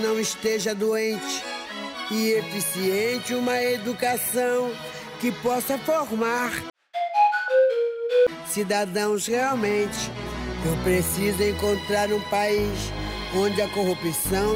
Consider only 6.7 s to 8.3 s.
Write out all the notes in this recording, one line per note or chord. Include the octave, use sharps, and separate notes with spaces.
F5
G#5
F#6
C5
A#4
B4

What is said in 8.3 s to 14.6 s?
cidadãos realmente. Eu preciso encontrar um país onde a corrupção